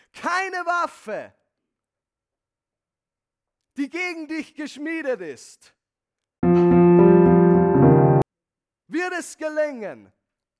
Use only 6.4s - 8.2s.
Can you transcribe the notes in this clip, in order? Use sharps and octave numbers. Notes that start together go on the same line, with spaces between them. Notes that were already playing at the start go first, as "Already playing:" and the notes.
F3
F3
G3
F3
F3
C#3
D#3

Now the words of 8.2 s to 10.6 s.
wird es gelingen.